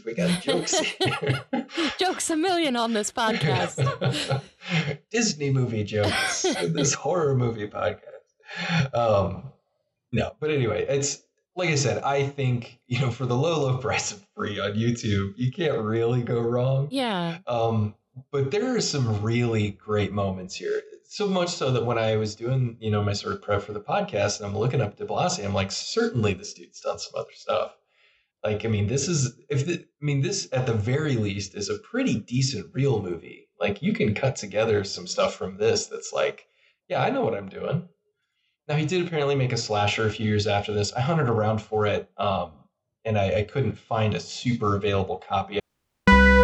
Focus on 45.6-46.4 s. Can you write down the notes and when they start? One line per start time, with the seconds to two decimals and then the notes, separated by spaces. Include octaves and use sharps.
46.07 C2 G3 B4